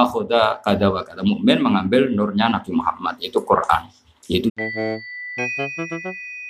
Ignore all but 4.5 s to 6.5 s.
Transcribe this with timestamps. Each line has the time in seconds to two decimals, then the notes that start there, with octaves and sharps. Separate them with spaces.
4.58 A2 B6
4.75 A2
5.38 B2 D#7
5.58 C#3
5.78 E3
5.91 E3
6.05 F#3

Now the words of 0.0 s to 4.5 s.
akhuda kada wa kada. Mukmin mengambil nurnya nabi muhammad yaitu quran yaitu